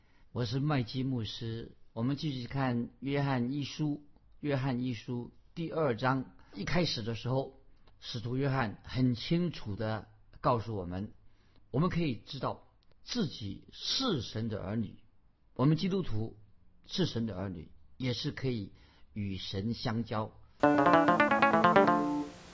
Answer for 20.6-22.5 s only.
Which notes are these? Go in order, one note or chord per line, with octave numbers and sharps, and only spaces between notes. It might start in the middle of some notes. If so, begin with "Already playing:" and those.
D3 D4
C#3
F3 D4
E3
A2 F3
D4
A2 C#4
C#4
E3 A3
F3
D3 G3
F3